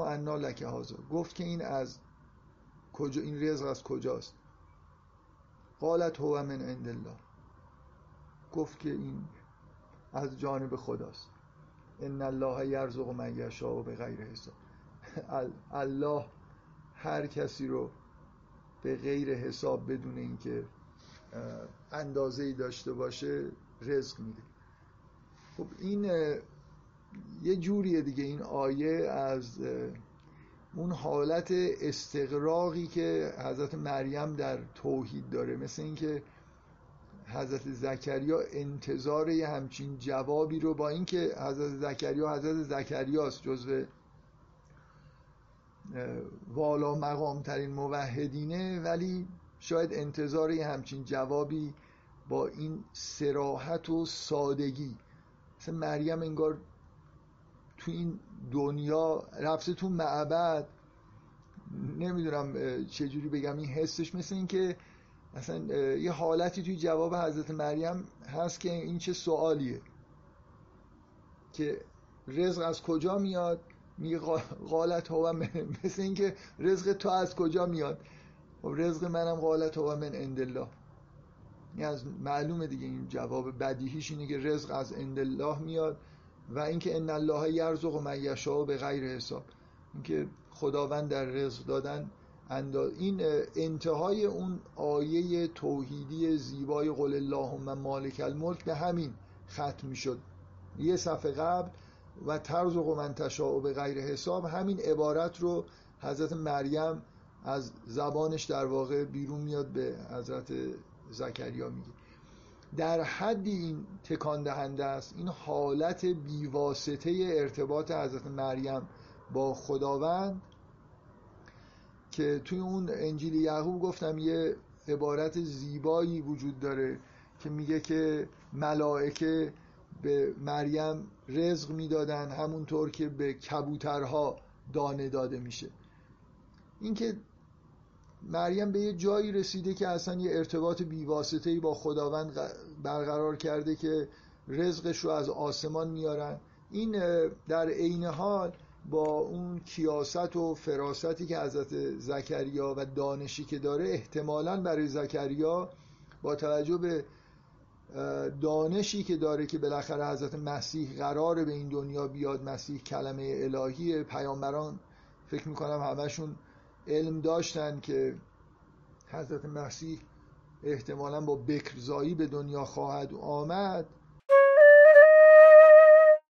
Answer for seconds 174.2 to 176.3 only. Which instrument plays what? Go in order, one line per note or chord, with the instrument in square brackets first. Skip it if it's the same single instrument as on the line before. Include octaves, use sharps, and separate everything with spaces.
[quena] C#5
D#5
D5
D#5
D5
D#5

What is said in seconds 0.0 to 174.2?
و انا لک هازا گفت که این از کجا این رزق از کجاست؟ قالت هو من عند الله. گفت که این از جانب خداست. ان الله یرزق من یشاء به غیر حساب. الله هر کسی رو به غیر حساب بدون اینکه اندازه ای داشته باشه رزق میده. خب این یه جوریه دیگه. این آیه از اون حالت استقراقی که حضرت مریم در توحید داره. مثل اینکه حضرت زکریا انتظار یه همچین جوابی رو با اینکه حضرت زکریا حضرت زکریاست جزو والا مقام ترین موحدینه ولی شاید انتظار همچین جوابی با این سراحت و سادگی. مثل مریم انگار تو این دنیا رفته تو معبد. نمی‌دونم چجوری بگم این حسش مثل این که اصلا یه حالتی توی جواب حضرت مریم هست که این چه سوالیه. که رزق از کجا میاد؟ میگه قالت هو مثل اینکه رزق تو از کجا میاد؟ و خب رزق منم قالت هو من عند الله. این از معلومه دیگه این جواب بدیهیش اینه که رزق از عند الله میاد و اینکه ان الله یرزق و من یشاء به غیر حساب. اینکه خداوند در رزق دادن انداز این انتهای اون آیه توحیدی زیبای قول اللهم مالک الملک به همین ختم شد یه صفحه قبل و ترزق من تشاء به غیر حساب همین عبارت رو حضرت مریم از زبانش در واقع بیرون میاد به حضرت زکریا میگه. در حدی این تکان دهنده است این حالت بیواسطه ارتباط حضرت مریم با خداوند که توی اون انجیل یعقوب گفتم یه عبارت زیبایی وجود داره که میگه که ملائکه به مریم رزق می‌دادن همونطور که به کبوترها دانه داده میشه. اینکه مریم به یه جایی رسیده که اصلا یه ارتباط بیواسطه با خداوند برقرار کرده که رزقش رو از آسمان میارن. این در عین حال با اون کیاست و فراستی که حضرت زکریا و دانشی که داره احتمالا برای زکریا با توجه به دانشی که داره که بالاخره حضرت مسیح قراره به این دنیا بیاد مسیح کلمه الهی پیامبران فکر می‌کنم همشون علم داشتن که حضرت مسیح احتمالا با بکرزایی به دنیا خواهد آمد.